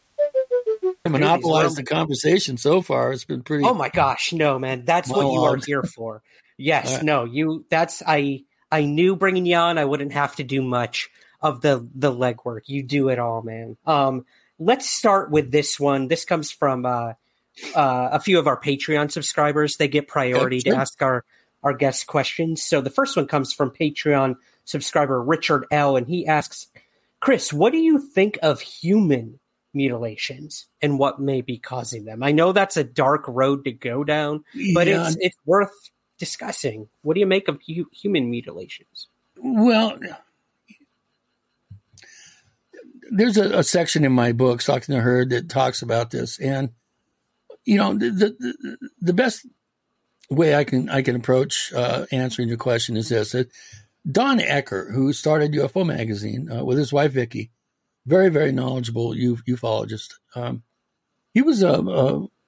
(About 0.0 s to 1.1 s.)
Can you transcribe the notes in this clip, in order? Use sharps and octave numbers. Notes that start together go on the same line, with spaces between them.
D5
C5
B4
A4
F#4